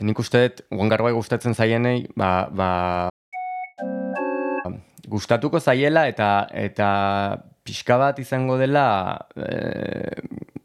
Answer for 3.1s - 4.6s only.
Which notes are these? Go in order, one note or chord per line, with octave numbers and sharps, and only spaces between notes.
F#5
G3 A#3 C4 C5
C#4 D4 F#4 C5 C#5 A5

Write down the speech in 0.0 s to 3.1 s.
Nik uste dut, guangarbai gustatzen zaienei, ba, ba,